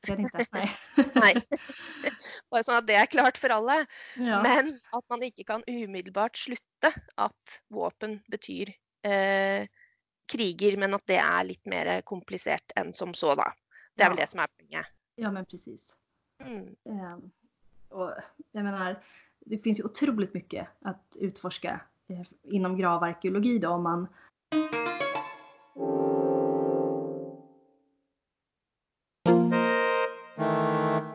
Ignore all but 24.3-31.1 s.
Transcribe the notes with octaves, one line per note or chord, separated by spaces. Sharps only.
D#4
A#3
F4
C#5
A5
D#3 F3 C4 C#4 G4 A4
F3 A#3 F4
A#4 C5 D#5
D#3 E3 A3